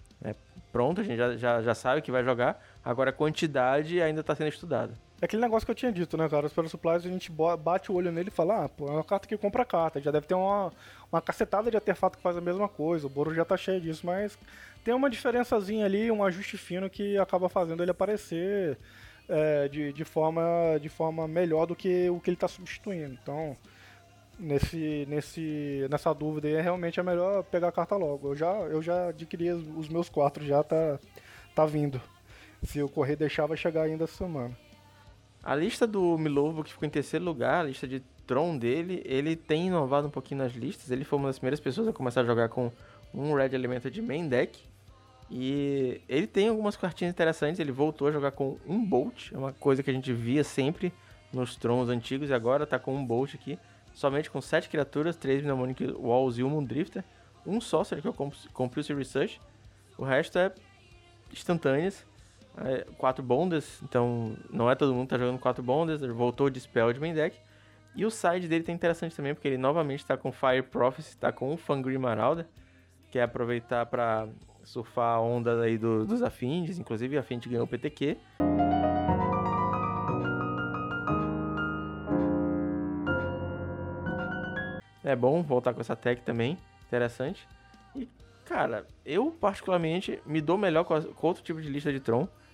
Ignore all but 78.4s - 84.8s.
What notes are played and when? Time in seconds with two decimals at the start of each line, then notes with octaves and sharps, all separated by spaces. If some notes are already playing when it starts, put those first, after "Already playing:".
Already playing: F1 F2 D3 G#3 D4 D#5 F5
78.59 F5
78.71 F#5
78.83 D#5
78.96 F#5
79.08 G#1 G#2 F#3 A#3 A#5
79.20 B5
79.32 D6
79.46 A#5
79.52 D6
79.58 B5
79.73 D#6
79.83 D6
79.96 D6
80.08 B1 B2 F#3 A#3 D4 D#6
80.24 F6
80.41 D#6
80.58 F6
80.74 D#6
80.91 F6
81.07 D#2 D#3 G#3 D#6
81.57 F6
82.07 F2 D3 G#3
83.06 F#1 F2 F3 F6
84.06 G#1 G#2 F#3 F#6
84.19 F6
84.31 F#6
84.43 F#6
84.56 G#6